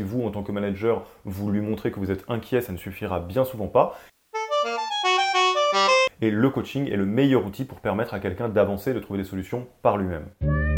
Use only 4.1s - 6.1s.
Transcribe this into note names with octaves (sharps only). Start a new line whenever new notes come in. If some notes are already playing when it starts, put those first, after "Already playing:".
A4
D5
A#3
A5
G#5
F#4
G5
F#4
D5
G3
C5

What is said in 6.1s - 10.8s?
Et le coaching est le meilleur outil pour permettre à quelqu'un d'avancer, de trouver des solutions par lui-même.